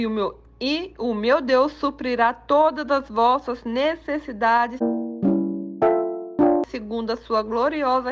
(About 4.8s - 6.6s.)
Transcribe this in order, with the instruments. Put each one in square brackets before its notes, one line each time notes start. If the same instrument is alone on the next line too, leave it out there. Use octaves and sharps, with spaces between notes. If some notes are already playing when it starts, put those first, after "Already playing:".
Already playing: [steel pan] A#3 E4 A#4 D5 G5
G3 C#4 E4
F4 A4 E5 G5
D4 F4 C#5 G5